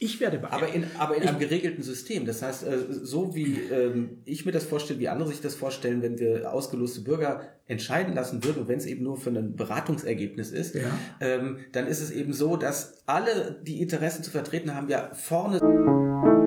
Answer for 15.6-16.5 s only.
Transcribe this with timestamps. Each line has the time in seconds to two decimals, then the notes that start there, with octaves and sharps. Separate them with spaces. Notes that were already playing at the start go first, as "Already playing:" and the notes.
Already playing: E3 A3 D#4
15.87 C#3
16.23 E3 A3 D#4